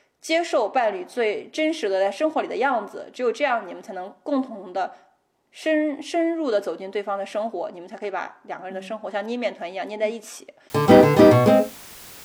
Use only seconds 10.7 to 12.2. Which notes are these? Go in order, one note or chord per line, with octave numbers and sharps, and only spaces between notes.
D3
G3 B3 D#4 G4
D3
G3 B3 D#4 G4
B2
G#3 C4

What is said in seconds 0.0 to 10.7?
接受伴侣最真实的在生活里的样子，只有这样，你们才能共同的深深入的走进对方的生活，你们才可以把两个人的生活像捏面团一样捏在一起。